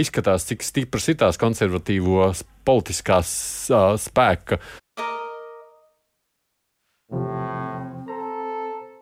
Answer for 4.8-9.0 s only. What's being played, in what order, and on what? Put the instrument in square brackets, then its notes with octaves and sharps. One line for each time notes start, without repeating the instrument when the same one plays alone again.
[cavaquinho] A#4 D#5 D6
[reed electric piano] E2 C3 F3 [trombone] A2 [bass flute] C4
[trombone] A4 [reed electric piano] C5 A#5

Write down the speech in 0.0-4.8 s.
izskatās, cik stipras ir tās konservatīvos politiskās uh, spēka